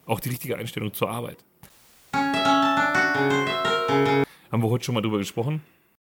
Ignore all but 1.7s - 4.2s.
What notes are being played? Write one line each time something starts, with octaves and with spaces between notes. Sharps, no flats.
C#4
E5
C#4
A5
D4
F#4
C#3
C5
E5
A#4
C#3
C#3